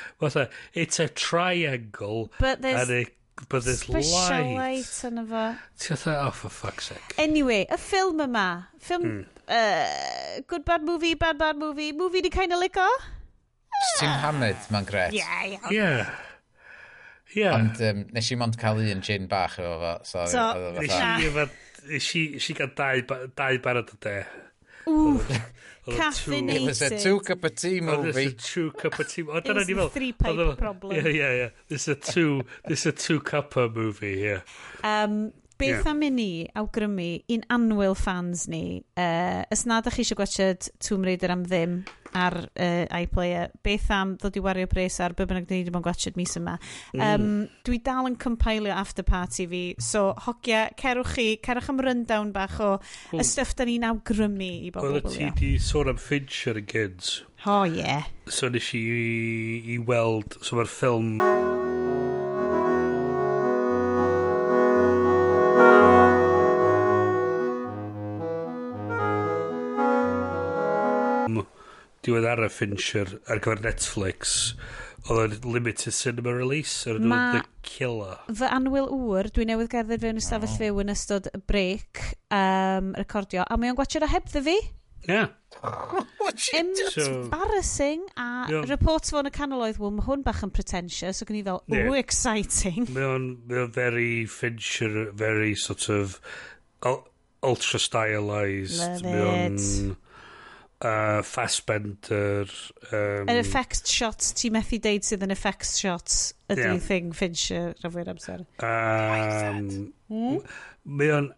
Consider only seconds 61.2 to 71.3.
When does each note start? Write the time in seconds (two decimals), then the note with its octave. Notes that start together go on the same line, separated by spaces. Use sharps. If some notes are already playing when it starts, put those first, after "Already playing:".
Already playing: G#3 F#4
61.32 E2
61.59 E2
61.84 C#3
62.10 G#3
62.37 E2
62.52 E4
62.63 E2 F#4
62.90 C#3
63.17 G#3
63.42 B3
63.70 F#2
63.96 E3
64.22 G#3
64.49 B3
64.75 F#2
65.02 E3
65.28 G#3
65.54 B3 A#4
65.70 G#4
65.80 F#2 F#4
66.07 E3
66.33 G#3
66.60 G#2
66.86 G#2
67.12 E3
67.39 B3
67.65 G#2
67.92 G#2
68.18 E3
68.45 B3
68.72 G#2
68.89 A#4
68.97 G#2 G#4
69.24 E3
69.50 B3
69.77 B3 C#4
70.03 F#2
70.30 E3
70.56 G#3
70.82 B3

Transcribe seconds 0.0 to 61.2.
Fatha, it's a triangle, but there's, and it, but there's special light. light yn efo. Ti'n fatha, oh, for fuck's sake. Anyway, y ffilm yma, ffilm, mm. uh, good bad movie, bad bad movie, movie di kind of lico? Tim ah. Hamid, mae'n gret. Yeah, yeah. Yeah. Yeah. Ond um, nes i mond cael un gin bach efo fo. So, so nes i ah. efo... Nes i gael dau, dau barod o de. Wff, caffeinated. It was a two cup of tea movie. Oh, this is a two cup of tea. Oh, it was a three pipe problem. Yeah, yeah, yeah. This is a two, this is a two cupper movie here. Um, beth yeah. am i ni awgrymu i'n anwyl fans ni, uh, os nad ydych chi eisiau gwachod Tomb Raider am ddim ar uh, iPlayer, beth am ddod i wario pres ar be bynnag ni wedi bod yn gwachod mis yma. Mm. Um, dwi dal yn compilio after party fi, so hogia, cerwch chi, cerwch am rundown bach o cool. y hmm. stuff da ni'n awgrymu i bobl. Wel, ti di sôn am Fincher yn gynt. Oh. Yeah. So nes i, i weld, so mae'r ffilm...